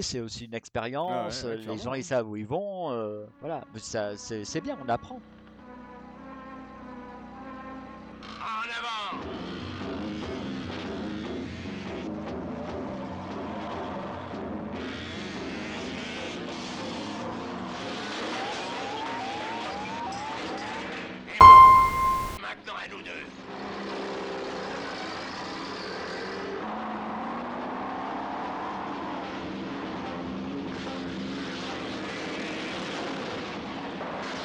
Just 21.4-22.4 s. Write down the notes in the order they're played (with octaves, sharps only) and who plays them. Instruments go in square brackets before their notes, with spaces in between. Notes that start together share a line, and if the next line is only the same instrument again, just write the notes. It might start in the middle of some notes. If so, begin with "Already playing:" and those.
[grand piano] C6